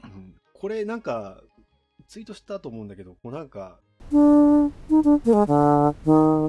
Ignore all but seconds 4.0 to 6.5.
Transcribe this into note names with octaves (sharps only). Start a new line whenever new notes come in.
D4
D#4
D4
A#3
G#3
D3
D#3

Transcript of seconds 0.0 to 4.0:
うんうんこれなんか、ツイートしたと思うんだけど、こうなんか、